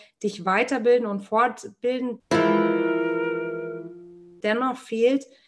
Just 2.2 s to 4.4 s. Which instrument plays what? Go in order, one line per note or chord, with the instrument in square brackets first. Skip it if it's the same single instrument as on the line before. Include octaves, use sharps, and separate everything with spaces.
[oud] E3 G#3 [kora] F3 [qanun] E4 [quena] A#4